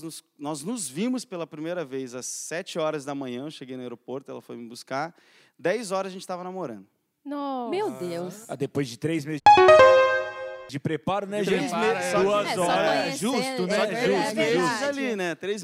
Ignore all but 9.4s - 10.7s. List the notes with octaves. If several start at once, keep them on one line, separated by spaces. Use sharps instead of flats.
G#5
F#4
D#5
C5